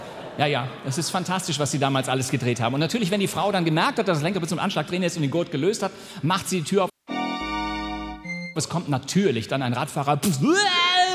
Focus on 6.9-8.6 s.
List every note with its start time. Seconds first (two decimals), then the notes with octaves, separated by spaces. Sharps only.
7.09 E1 F#5 A#5 D6
7.41 A1 G#2
8.25 F3 C7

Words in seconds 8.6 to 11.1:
Es kommt natürlich dann ein Radfahrer.